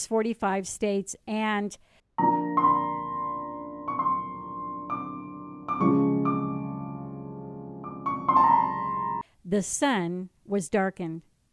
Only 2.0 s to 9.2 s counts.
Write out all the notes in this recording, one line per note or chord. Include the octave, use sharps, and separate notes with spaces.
F3 A#3 D4 F4 A#5
C6
B5
C#6
C6
D6
D6
C#3 F3 G#3 C#6
D6
D6
C#6
C6
A5
A#5
B5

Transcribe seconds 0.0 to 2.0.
45 states, And